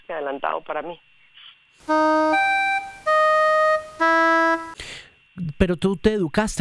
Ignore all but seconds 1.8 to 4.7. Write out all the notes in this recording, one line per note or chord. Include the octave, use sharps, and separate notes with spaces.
D#4
G5
D#5
E4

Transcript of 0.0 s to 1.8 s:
que adelantado para mí.